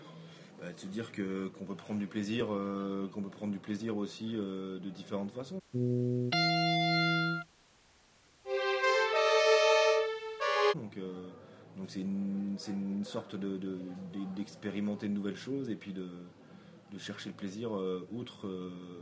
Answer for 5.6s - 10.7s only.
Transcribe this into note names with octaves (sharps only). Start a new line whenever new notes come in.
B2
E3 F5
G4 C5
A4 C5
D5 D#5
G#4 B4 C#5 D5 C6